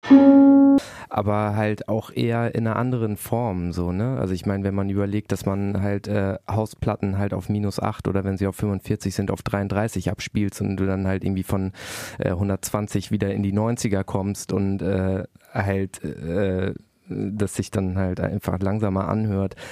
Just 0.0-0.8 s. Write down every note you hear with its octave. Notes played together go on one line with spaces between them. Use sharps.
C#4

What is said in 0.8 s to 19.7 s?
aber halt auch eher in einer anderen Form so, ne? Also ich meine, wenn man überlegt, dass man halt äh, Hausplatten halt auf minus 8 oder wenn sie auf 45 sind auf 33 abspielst und du dann halt irgendwie von äh, 120 wieder in die 90er kommst und äh, halt äh, das sich dann halt einfach langsamer anhört,